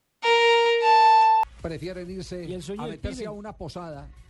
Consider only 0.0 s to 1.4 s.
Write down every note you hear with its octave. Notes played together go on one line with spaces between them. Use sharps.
A#4
A5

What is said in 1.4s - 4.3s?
prefieren irse a meterse a una posada